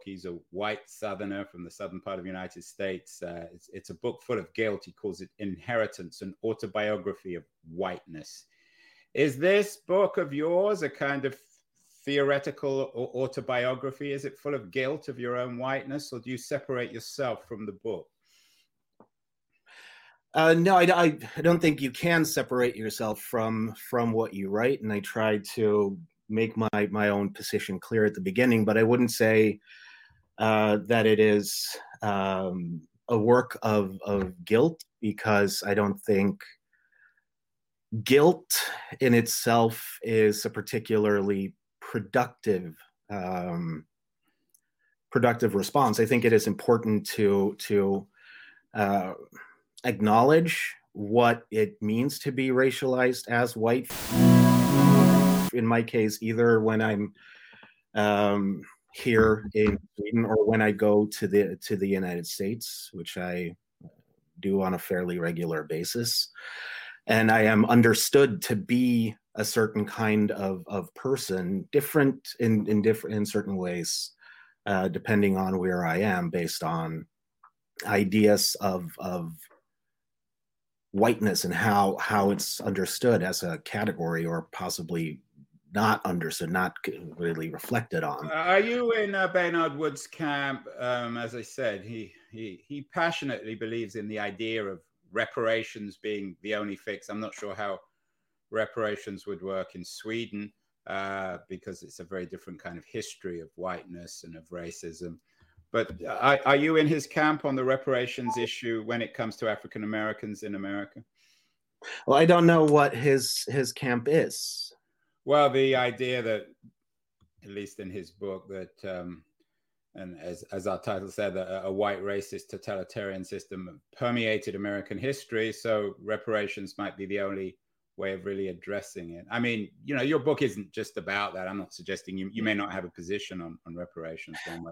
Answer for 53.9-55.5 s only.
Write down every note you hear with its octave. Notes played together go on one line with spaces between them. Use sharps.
B2 F#3 B3 E4
C#3 F#3 B3 E4